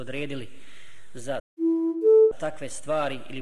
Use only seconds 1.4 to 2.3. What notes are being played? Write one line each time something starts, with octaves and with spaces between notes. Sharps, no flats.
E4
A4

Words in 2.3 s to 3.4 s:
takve stvari ili